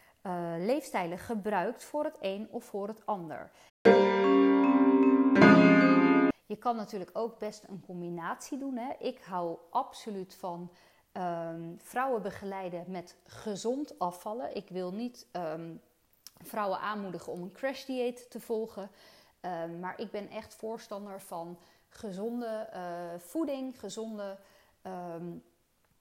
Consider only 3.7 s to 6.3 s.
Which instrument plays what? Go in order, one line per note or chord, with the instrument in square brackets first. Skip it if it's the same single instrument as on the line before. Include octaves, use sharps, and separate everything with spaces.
[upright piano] G3 A#3 [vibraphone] C5
[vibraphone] C#4
C4
C4
[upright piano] G3
[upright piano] F3 G#3 [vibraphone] C#4
[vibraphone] C5